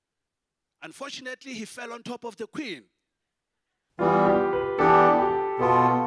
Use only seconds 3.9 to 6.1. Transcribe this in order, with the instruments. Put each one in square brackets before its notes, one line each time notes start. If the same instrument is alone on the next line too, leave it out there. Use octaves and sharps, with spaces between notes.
[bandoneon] E3 G3 B3 [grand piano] F4
[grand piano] G4
B4
[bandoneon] E3 B3 D4 G4 [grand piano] A4
[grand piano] G4
[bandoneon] B2 B3 F4 [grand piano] A4